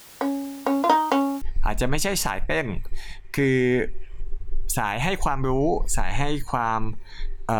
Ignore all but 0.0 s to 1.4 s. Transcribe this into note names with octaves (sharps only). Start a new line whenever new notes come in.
C#4
C#4
F4
D#4
C#4